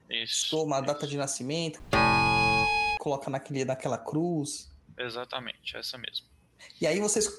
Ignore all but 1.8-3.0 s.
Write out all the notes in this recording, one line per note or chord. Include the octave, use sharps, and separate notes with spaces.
F1 A2 C3 G#5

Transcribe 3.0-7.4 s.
coloca naquele, naquela cruz. Exatamente, essa mesmo. E aí vocês